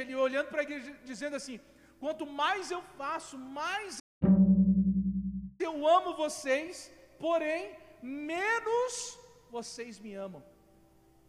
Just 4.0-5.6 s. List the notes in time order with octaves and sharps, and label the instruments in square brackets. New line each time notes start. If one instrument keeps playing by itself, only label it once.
[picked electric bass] C2 F#3 G3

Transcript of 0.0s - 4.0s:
ele olhando para a igreja dizendo assim: quanto mais eu faço, mais